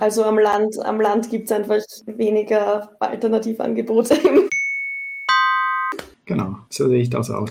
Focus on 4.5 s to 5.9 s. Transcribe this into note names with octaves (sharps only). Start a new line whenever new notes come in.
C#7
C6 D#6 G6 B6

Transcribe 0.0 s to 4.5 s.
also am Land, am Land gibt es einfach weniger Alternativangebote.